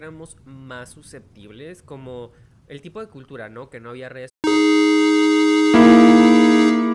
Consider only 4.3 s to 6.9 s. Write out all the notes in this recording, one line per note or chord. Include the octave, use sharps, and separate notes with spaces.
D#4 G#4
A#3 E4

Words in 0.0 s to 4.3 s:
éramos más susceptibles como el tipo de cultura, ¿no? Que no había redes